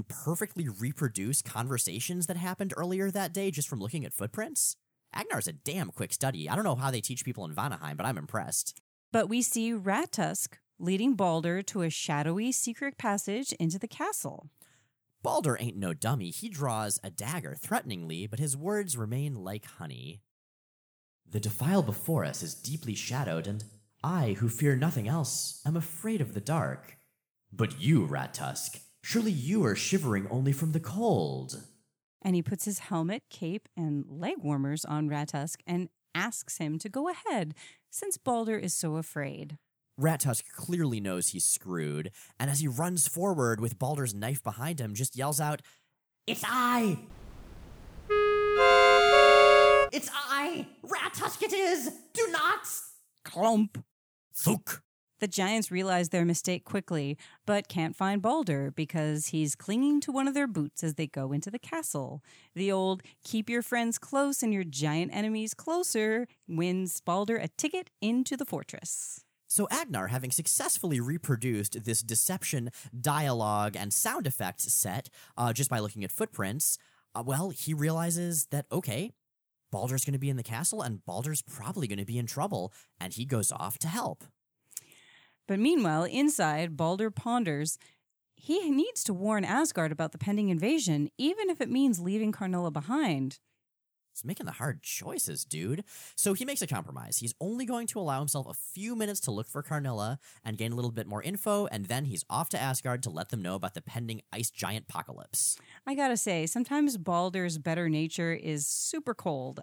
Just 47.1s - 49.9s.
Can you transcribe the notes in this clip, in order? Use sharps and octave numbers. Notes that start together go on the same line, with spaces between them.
G#4
C5 F5 F#5
C#5 D5